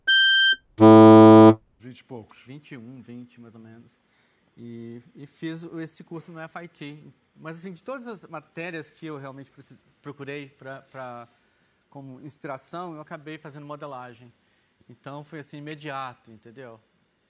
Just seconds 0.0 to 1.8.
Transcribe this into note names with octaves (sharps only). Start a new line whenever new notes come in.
G6
A2